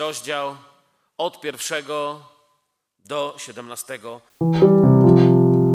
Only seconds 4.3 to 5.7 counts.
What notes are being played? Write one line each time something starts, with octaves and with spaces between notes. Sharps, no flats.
E3
G3
C3
F3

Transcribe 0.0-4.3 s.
rozdział, od pierwszego do siedemnastego